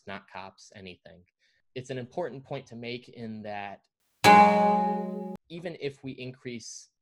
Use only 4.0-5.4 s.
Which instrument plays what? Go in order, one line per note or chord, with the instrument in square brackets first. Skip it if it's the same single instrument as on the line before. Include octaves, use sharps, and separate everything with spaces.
[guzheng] F#3 G#3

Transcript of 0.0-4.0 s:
not cops, anything it's an important point to make in that